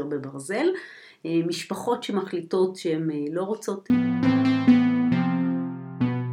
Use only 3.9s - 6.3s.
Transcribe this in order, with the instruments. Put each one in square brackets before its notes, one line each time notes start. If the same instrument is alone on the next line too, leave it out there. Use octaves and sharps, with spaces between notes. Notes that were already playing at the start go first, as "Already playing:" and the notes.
Already playing: [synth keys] A2 F3 B3
A2 E3 C4
C4
B3
C3 F3 C4
B2 B3